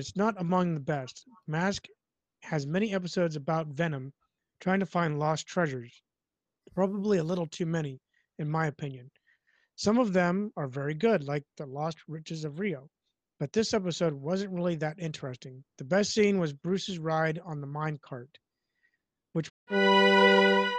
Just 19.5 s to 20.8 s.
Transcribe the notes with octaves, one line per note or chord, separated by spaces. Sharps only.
G3 B4 B5